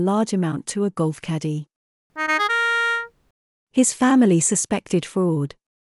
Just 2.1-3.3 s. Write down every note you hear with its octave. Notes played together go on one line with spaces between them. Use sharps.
D#4
D#4
G#4
A#4